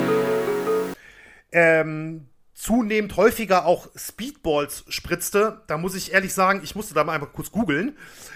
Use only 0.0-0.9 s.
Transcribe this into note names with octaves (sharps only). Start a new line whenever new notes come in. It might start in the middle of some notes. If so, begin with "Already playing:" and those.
Already playing: C#3 F#3 B3 E4
A4
A4
G#4
A4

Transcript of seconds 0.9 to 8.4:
ähm, zunehmend häufiger auch Speedballs spritzte. Da muss ich ehrlich sagen, ich musste da mal einfach kurz googeln.